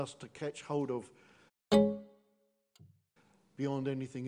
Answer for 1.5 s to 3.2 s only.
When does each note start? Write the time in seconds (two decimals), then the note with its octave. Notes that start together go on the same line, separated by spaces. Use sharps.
1.72 G#3 C#4 B5